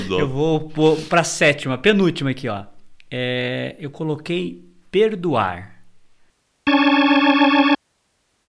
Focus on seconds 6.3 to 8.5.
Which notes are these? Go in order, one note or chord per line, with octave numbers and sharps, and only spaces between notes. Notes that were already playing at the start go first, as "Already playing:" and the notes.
C#4 D4 G#5 A5 C#6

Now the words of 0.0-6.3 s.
Eu vou para a sétima, penúltima aqui, ó. É, eu coloquei perdoar.